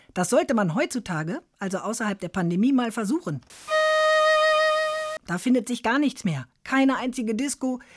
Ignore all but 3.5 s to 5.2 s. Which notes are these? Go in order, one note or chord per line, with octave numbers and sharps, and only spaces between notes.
D#5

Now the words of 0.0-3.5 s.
Das sollte man heutzutage, also außerhalb der Pandemie, mal versuchen.